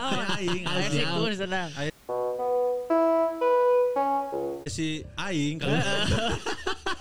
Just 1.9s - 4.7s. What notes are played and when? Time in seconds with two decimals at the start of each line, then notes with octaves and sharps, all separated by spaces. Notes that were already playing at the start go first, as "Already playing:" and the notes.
2.09 B2
2.39 B3
2.90 E4
3.42 B4
3.96 C#4
4.32 C#2